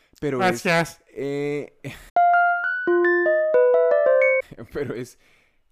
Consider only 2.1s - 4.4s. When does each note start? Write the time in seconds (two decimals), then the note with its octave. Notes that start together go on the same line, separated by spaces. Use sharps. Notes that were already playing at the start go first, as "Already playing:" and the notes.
2.16 F5
2.34 F6
2.64 F#6
2.87 F4
3.05 A6
3.26 D#5
3.54 B4
3.74 E5
3.91 D5
4.06 C5
4.22 C#7